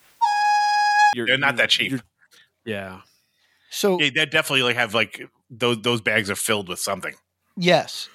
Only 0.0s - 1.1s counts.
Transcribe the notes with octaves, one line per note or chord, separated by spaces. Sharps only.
A#5
G#5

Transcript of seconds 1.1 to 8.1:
You're They're not that cheap. Yeah, So Yeah, they definitely like have like those those bags are filled with something. Yes.